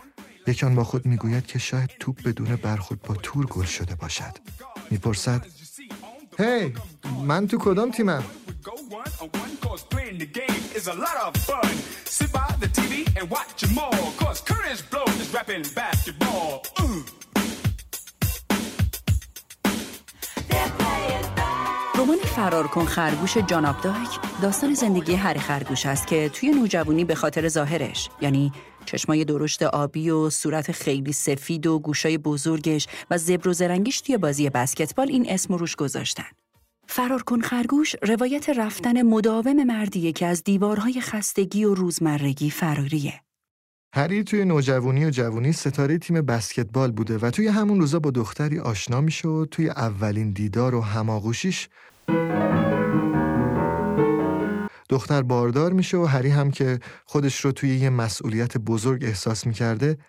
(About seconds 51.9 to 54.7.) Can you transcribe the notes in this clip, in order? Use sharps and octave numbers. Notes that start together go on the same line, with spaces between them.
E3 B4
G#2
C#5
D#5
A1
C#5
G#3 B4
D#3
D#2
B2
E2
G#3
D#3 A4
F#2
G#3